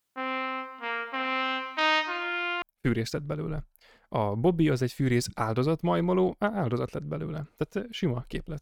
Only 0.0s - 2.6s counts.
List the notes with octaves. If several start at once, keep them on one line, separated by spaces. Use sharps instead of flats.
C4
A#3
C4
D#4
F4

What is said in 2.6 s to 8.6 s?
fűrész lett belőle. A Bobby az egy fűrész áldozat majmoló, áldozat lett belőle. Tehát sima képlet.